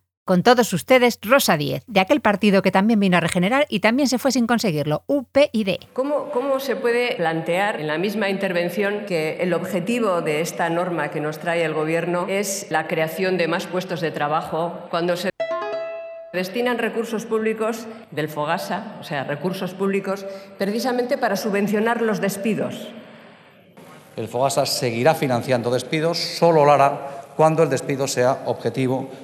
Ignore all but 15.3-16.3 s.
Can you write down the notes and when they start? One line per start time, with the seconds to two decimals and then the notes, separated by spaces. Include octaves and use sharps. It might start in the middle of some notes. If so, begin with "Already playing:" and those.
15.40 E5
15.51 F4
15.61 G#4
15.72 E5